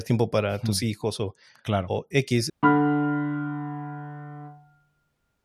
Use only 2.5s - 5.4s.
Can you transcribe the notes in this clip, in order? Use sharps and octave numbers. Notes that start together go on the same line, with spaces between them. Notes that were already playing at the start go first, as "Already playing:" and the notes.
D3 B5 F6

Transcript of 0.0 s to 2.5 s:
tiempo para tus hijos o, claro. o X